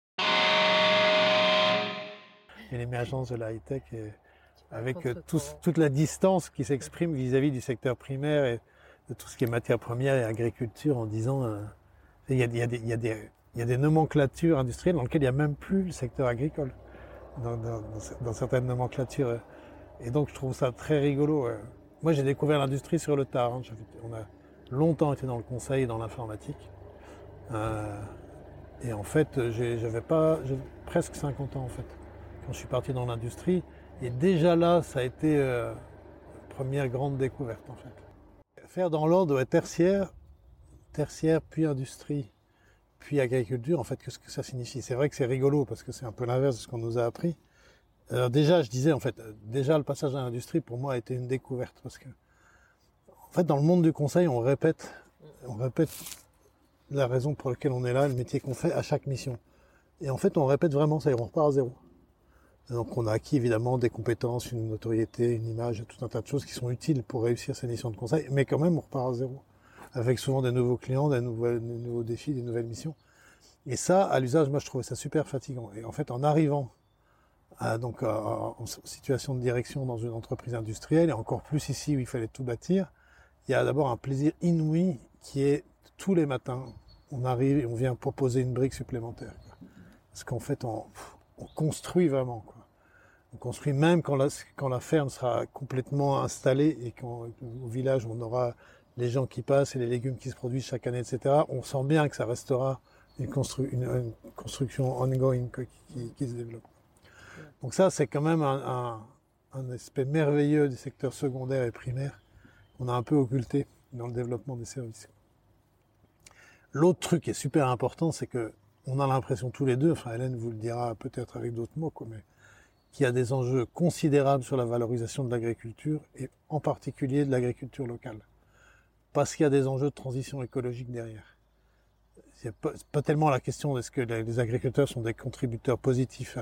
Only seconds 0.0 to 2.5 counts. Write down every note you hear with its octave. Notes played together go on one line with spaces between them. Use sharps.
F#3 G#3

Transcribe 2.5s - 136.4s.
et l'émergence de la high-tech, avec euh, toute la distance qui s'exprime vis-à-vis du secteur primaire et de tout ce qui est matière première et agriculture, en disant, euh, il y a, y, a y, a des, il y a des nomenclatures industrielles dans lesquelles il n'y a même plus le secteur agricole, dans, dans, dans, certaines nomenclatures. Et donc je trouve ça très rigolo. Moi j'ai découvert l'industrie sur le tard. Hein. On a longtemps été dans le conseil et dans l'informatique. Euh, et en fait, j'avais pas, presque 50 ans en fait, quand je suis parti dans l'industrie. Et déjà là, ça a été euh, première grande découverte en fait. Faire dans l'ordre tertiaire, tertiaire puis industrie puis agriculture, en fait, qu'est-ce que ça signifie? C'est vrai que c'est rigolo parce que c'est un peu l'inverse de ce qu'on nous a appris. Alors déjà, je disais, en fait, déjà le passage à l'industrie pour moi a été une découverte parce que, en fait, dans le monde du conseil, on répète, on répète la raison pour laquelle on est là, le métier qu'on fait à chaque mission. Et en fait, on répète vraiment ça, et on repart à zéro. donc, on a acquis évidemment des compétences, une notoriété, une image, tout un tas de choses qui sont utiles pour réussir ces missions de conseil, mais quand même, on repart à zéro avec souvent des nouveaux clients, des, nouveaux défis, des nouvelles missions. Et ça, à l'usage, moi, je trouvais ça super fatigant. Et en fait, en arrivant à, donc en situation de direction dans une entreprise industrielle, et encore plus ici où il fallait tout bâtir, il y a d'abord un plaisir inouï qui est tous les matins, on arrive et on vient proposer une brique supplémentaire. Parce qu'en fait, on, on, construit vraiment. Quoi. On construit même quand la, quand ferme sera complètement installée et qu'au village on aura les gens qui passent et les légumes qui se produisent chaque année, etc., on sent bien que ça restera une, une, construction ongoing qui, qui, se développe. Donc ça, c'est quand même un, un, un, aspect merveilleux du secteur secondaire et primaire qu'on a un peu occulté dans le développement des services. L'autre truc qui est super important, c'est que on a l'impression tous les deux, enfin Hélène vous le dira peut-être avec d'autres mots, quoi, mais qu'il y a des enjeux considérables sur la valorisation de l'agriculture et en particulier de l'agriculture locale parce qu'il y a des enjeux de transition écologique derrière. C'est pas, pas tellement la question est-ce que les agriculteurs sont des contributeurs positifs à